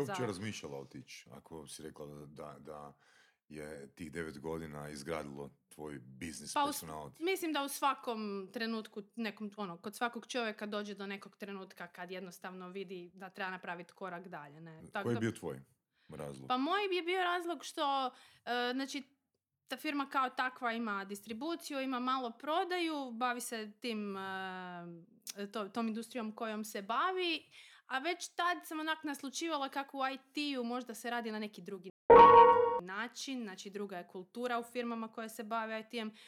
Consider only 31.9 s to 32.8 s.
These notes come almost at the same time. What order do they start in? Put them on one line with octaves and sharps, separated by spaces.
A#4 B4 C#6 A#5